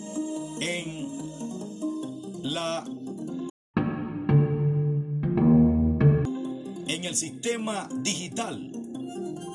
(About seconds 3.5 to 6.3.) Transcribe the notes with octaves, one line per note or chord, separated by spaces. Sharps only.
D4
D3
F3
D#2
D3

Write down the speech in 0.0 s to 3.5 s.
en, la,